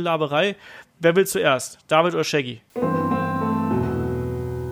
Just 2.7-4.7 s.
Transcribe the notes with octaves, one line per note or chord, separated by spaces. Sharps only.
B3
G2 E3 C4
C4
A3
E2 B2 F#3